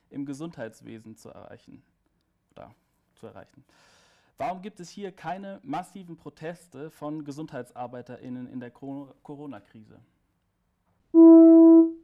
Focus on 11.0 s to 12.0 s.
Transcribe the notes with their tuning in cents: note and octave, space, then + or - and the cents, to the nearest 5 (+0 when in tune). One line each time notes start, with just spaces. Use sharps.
E4 -5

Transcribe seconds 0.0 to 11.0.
im Gesundheitswesen zu erreichen. Oder zu erreichen. Warum gibt es hier keine massiven Proteste von GesundheitsarbeiterInnen in der Corona-Krise?